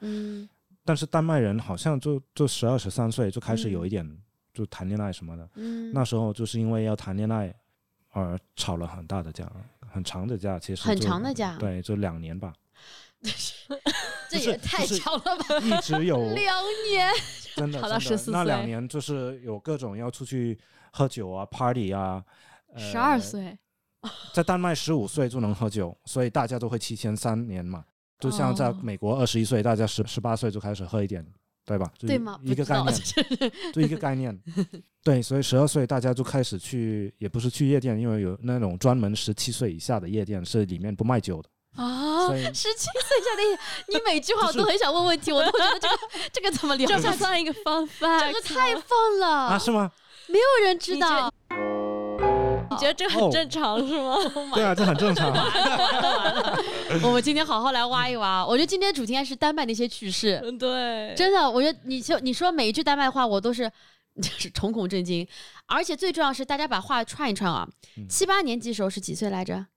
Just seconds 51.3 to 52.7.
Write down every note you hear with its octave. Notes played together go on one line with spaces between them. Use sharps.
G#2 F4
A#1 C3 G4 B4 G#5